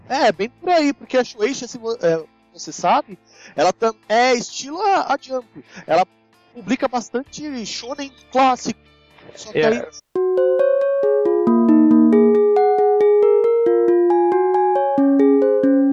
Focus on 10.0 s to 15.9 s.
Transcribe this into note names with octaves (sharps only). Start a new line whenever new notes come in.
F#4
C5
C#5
C#5
G#4
F4
A#3
D#4
A#3
G#4
G#4
F#5
G#4
G#4
A#4
A#4
F4
F4
G#5
F#4
G#5
C#5
C#4
G#4
C5
C#4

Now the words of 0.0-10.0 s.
é bem por aí, porque a Shueisha, se vo- é, você sabe, ela tam- é estilo a, a Jump. Ela publica bastante shonen clássico. Só que É. aí